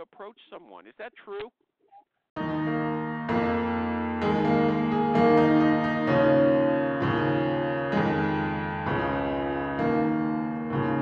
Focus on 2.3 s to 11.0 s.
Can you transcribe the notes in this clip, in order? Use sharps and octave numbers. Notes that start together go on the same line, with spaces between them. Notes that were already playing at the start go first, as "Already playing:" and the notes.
D#2 D#3 D#4
A#3
F2 F3 A#3
D#2 D#3 G#3
A#3
A#3
G#4
D#2 D#3 A#3
D#4
D#4
D#4
D#2 C#3 F3 C#4
D#2 C#3 F3
F2 D#3 G#3
C#2 C#3 F3
D#2 D#3 A#3
D#2 C#3 F3